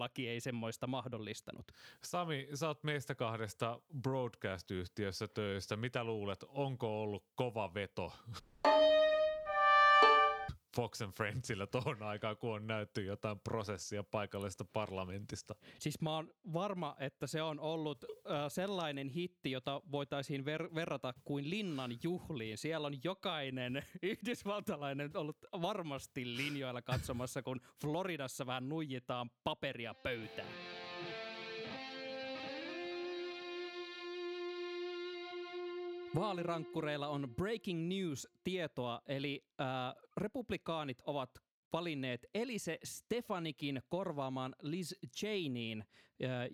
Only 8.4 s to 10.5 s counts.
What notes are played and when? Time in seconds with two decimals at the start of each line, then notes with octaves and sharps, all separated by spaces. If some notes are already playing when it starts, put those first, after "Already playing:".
8.65 D4 D#5 A5
9.48 D5 G5
10.02 A4